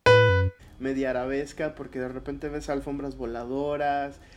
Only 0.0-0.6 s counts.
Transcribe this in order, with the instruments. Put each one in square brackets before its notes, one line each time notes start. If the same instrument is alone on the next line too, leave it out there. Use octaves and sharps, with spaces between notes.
[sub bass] A2 [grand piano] B4
[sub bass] F#2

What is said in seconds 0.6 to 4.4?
media arabesca porque de repente ves alfombras voladoras,